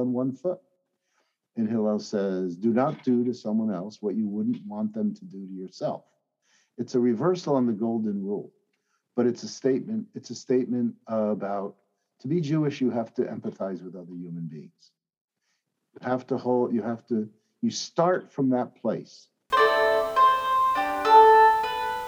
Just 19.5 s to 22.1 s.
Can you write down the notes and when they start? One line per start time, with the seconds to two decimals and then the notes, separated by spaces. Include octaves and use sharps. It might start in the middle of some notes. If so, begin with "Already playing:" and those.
19.53 C5
19.56 C4 E4 A4 D5
20.16 C5
20.75 D4 G4
21.05 A4
21.63 B4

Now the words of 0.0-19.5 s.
on one foot. And Hillel says, Do not do to someone else what you wouldn't want them to do to yourself. It's a reversal on the golden rule, but it's a statement. It's a statement about to be Jewish, you have to empathize with other human beings. You have to hold, you have to, you start from that place.